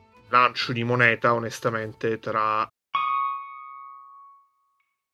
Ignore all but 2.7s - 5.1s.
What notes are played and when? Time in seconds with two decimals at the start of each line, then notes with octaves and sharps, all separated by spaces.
2.95 C#6 D#6